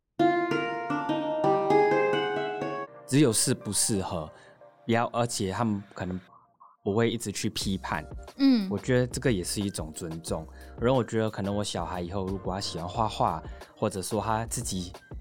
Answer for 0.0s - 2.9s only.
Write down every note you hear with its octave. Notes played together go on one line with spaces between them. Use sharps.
F4
A#4
D4
D#4
G3
G#4
C5
F#5
E5
C#5